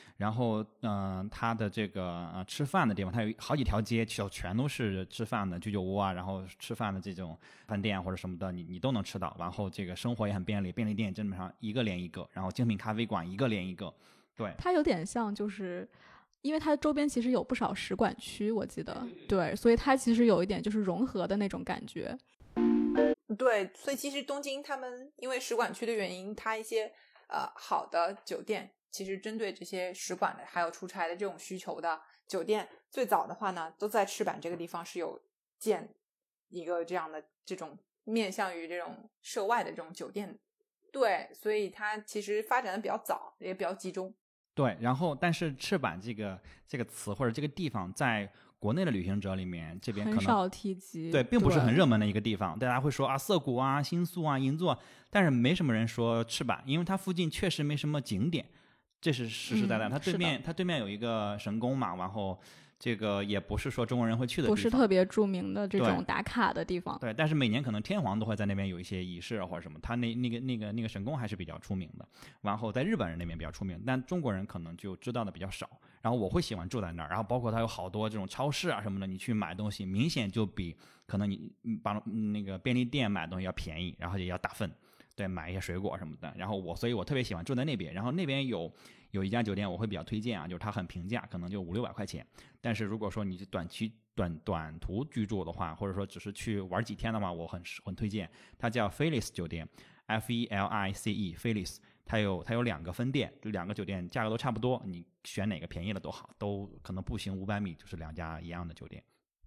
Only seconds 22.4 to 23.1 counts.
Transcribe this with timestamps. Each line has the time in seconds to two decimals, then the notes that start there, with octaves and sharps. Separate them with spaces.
22.57 A#3 D4 F4
22.95 C4 D#4 A#4 D5